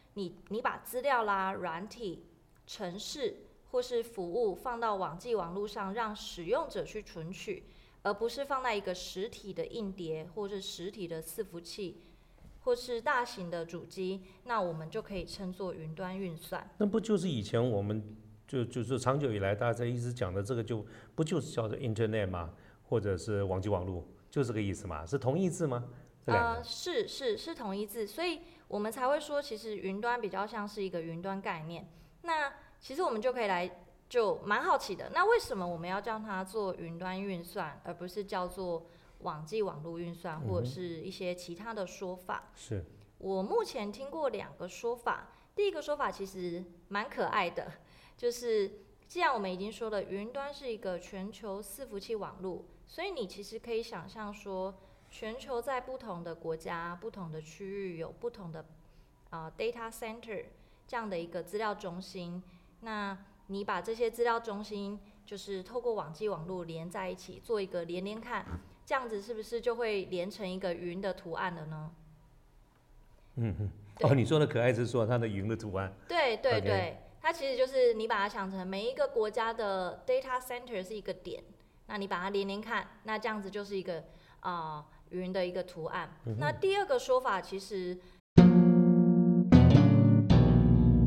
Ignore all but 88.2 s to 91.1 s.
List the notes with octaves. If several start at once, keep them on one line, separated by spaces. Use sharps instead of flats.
F3 F#3 A#3
E2 B2 F3 B3
A2 C#3 F#3 D4
A#1 D#2 B2